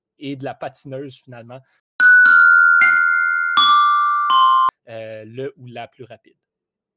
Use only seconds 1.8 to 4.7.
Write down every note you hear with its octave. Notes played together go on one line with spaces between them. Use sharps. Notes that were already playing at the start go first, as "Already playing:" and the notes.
F#6
F6
C7
D6
C6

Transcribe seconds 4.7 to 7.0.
euh, le ou la plus rapide.